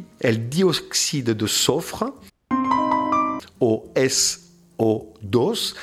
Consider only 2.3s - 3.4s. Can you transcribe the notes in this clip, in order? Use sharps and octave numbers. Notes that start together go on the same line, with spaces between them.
C4 C6
C6
B5
D#4
B5
D#4
D6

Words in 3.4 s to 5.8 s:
o SO2,